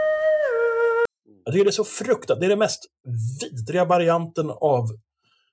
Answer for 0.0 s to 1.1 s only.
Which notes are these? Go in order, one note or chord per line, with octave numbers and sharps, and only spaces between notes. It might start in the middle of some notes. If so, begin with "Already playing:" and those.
Already playing: D#5
A#4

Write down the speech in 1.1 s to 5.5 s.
Jag tycker det är så fruktansvärt. Det är den mest vidriga varianten av